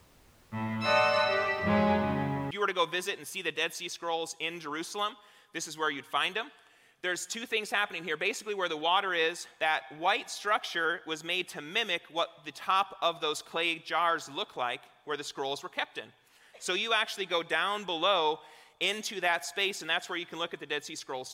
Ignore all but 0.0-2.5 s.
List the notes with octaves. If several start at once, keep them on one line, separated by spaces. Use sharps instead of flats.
A2
A4 D5 D#5 F#5 C6 E6
G4
F2 G#2 F#3 G#3
C#3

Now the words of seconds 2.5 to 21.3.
you were to go visit and see the Dead Sea Scrolls in Jerusalem, this is where you'd find them. There's two things happening here. Basically, where the water is, that white structure was made to mimic what the top of those clay jars look like where the scrolls were kept in. So you actually go down below into that space, and that's where you can look at the Dead Sea Scrolls